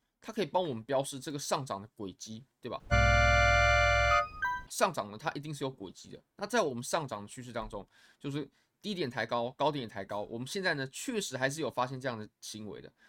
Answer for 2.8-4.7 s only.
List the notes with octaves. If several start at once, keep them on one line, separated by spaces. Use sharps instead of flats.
B1 G#2 D5 F5 F#6
D#6
B5 G6